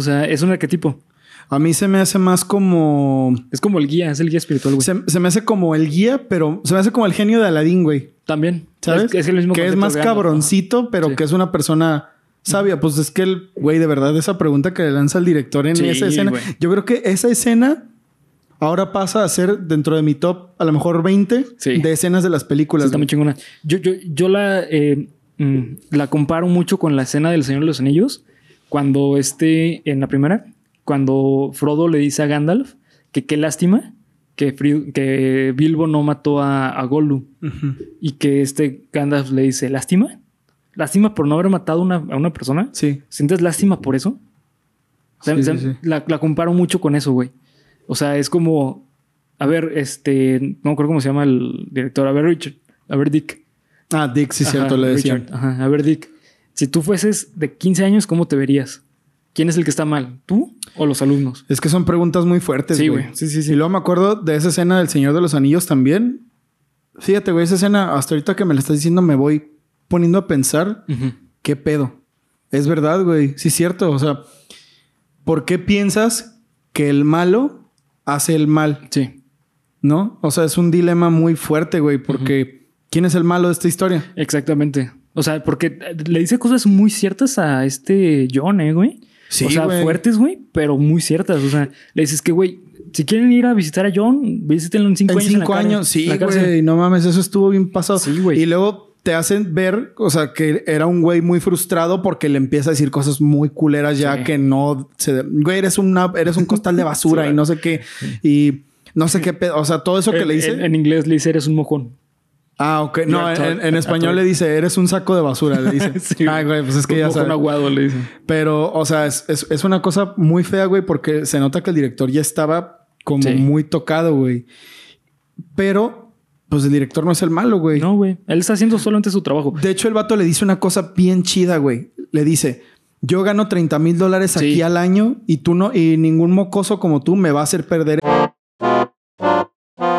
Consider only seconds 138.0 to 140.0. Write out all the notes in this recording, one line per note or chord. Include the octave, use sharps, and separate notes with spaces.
D3 F3 A#3
B2 G#3 B3 F4
G#2 F#3 D4 F4
F3 B3 F4